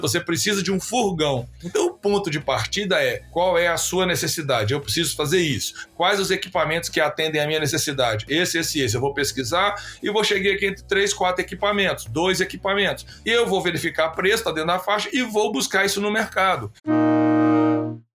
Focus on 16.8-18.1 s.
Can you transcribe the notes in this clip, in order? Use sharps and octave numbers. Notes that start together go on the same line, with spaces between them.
A#2 D#4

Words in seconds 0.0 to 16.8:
Você precisa de um furgão. Então, o ponto de partida é qual é a sua necessidade? Eu preciso fazer isso. Quais os equipamentos que atendem à minha necessidade? Esse, esse, esse. Eu vou pesquisar e vou chegar aqui entre três, quatro equipamentos, dois equipamentos. E eu vou verificar preço, tá dentro da faixa e vou buscar isso no mercado.